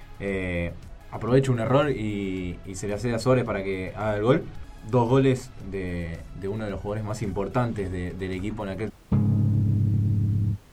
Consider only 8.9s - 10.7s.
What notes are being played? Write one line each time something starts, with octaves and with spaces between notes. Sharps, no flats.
F1 G#2 C#3 G#3